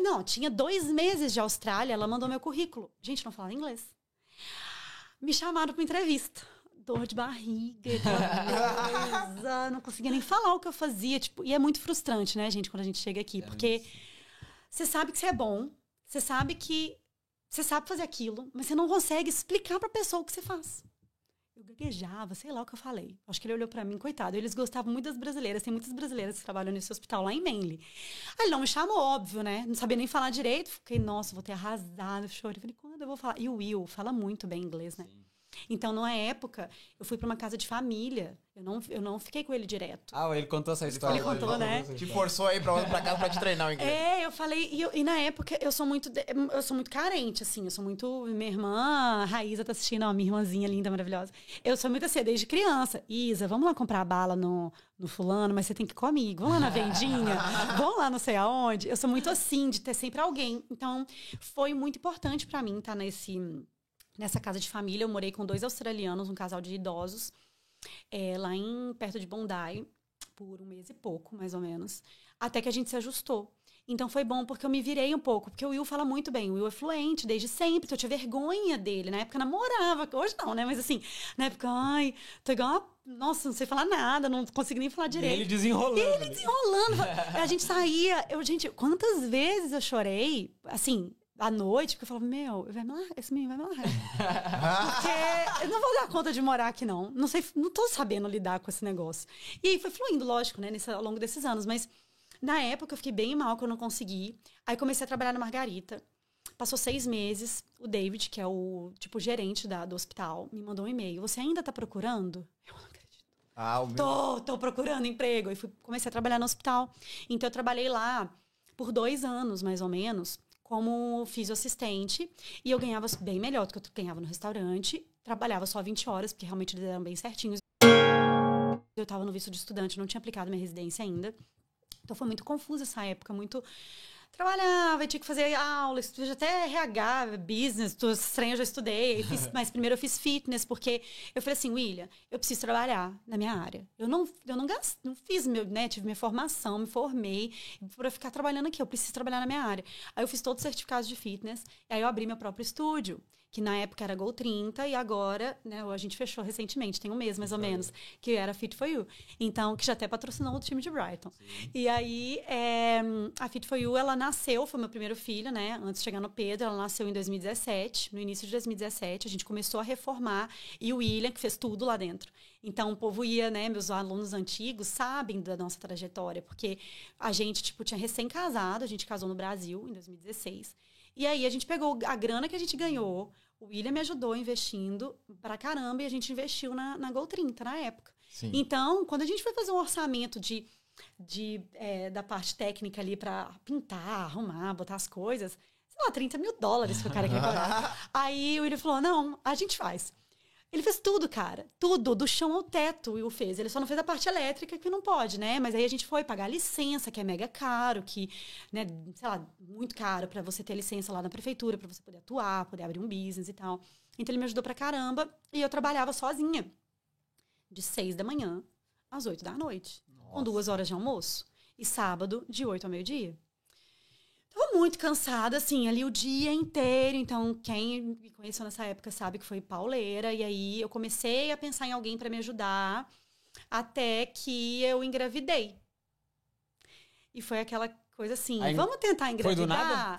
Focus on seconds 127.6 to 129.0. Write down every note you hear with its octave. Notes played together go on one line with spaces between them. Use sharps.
G#2 C#3 A#3 C#5 G5 G#5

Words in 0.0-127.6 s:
Não, tinha dois meses de Austrália, ela mandou meu currículo. Gente, não falava inglês me chamaram para entrevista. Dor de barriga, coisa, não conseguia nem falar o que eu fazia. Tipo, e é muito frustrante, né, gente, quando a gente chega aqui. É porque você sabe que você é bom, você sabe que você sabe fazer aquilo, mas você não consegue explicar para a pessoa o que você faz. Eu gaguejava, sei lá o que eu falei. Acho que ele olhou para mim, coitado. Eles gostavam muito das brasileiras. Tem muitas brasileiras que trabalham nesse hospital lá em Manly. Aí ele não me chamou, óbvio, né? Não sabia nem falar direito. Fiquei, nossa, vou ter arrasado. Chorei. Falei, quando eu vou falar? E o Will fala muito bem inglês, né? Sim. Então, na época, eu fui pra uma casa de família. Eu não, eu não fiquei com ele direto. Ah, ele contou essa história. Ele contou, né? Te forçou aí pra, pra casa pra te treinar o inglês. É, eu falei, e, eu- e na época eu sou muito, eu sou muito carente, assim, eu sou muito, minha irmã, a Raíza tá assistindo, ó, minha irmãzinha linda, maravilhosa. Eu sou muito assim, desde criança. Isa, vamos lá comprar bala no, no fulano, mas você tem que ir comigo. Vamos lá na vendinha, vamos lá não sei aonde. Eu sou muito assim, de ter sempre alguém. Então, foi muito importante pra mim estar nesse, nessa casa de família. Eu morei com dois australianos, um casal de idosos, é, lá em perto de Bondi, por um mês e pouco, mais ou menos, até que a gente se ajustou. Então foi bom porque eu me virei um pouco, porque o Will fala muito bem, o Will é fluente desde sempre, então eu tinha vergonha dele. Na época namorava, hoje não, né? Mas assim, na época, ai, tô igual uma... Nossa, não sei falar nada, não consigo nem falar direito. Ele desenrolando. Ele desenrolando. A gente saía. Eu, gente, quantas vezes eu chorei, assim, à noite, porque eu falava, meu, vai me largar, esse menino vai me largar. Porque eu não vou dar conta de morar aqui, não. Não sei, não tô sabendo lidar com esse negócio. E aí foi fluindo, lógico, né, nesse, ao longo desses anos. Mas na época eu fiquei bem mal que eu não consegui. Aí comecei a trabalhar na Margarita. Passou seis meses, o David, que é o tipo gerente da, do hospital, me mandou um e-mail. Você ainda tá procurando? Eu não acredito. Ah, o meu. Tô, tô procurando emprego. E fui, comecei a trabalhar no hospital. Então, eu trabalhei lá por dois anos, mais ou menos, como fisioassistente. E eu ganhava bem melhor do que eu ganhava no restaurante. Trabalhava só 20 horas, porque realmente eles eram bem certinhos.